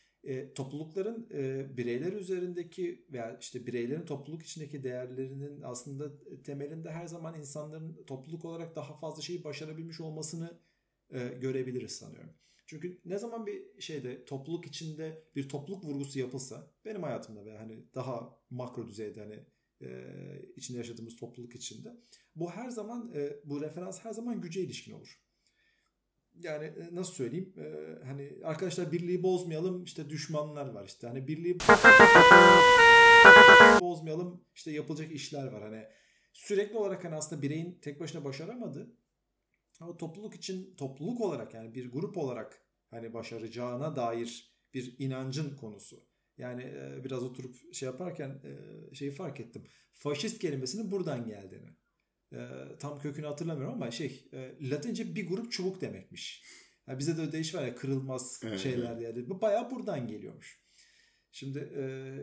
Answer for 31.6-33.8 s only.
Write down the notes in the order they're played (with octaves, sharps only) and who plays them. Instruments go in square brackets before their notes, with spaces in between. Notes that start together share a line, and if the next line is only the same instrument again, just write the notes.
[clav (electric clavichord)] G#3 A#3
[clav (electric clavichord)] A#3 C4 [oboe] C5
[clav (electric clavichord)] G#3 A#3 [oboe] A#4
[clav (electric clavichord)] D#3 F3 [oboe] B4
[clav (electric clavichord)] F3 G3 [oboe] B4
[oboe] A#4
[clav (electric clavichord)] G3 A3 [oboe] B4
[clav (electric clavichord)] G#3 A#3
G3 A3
G#3 A#3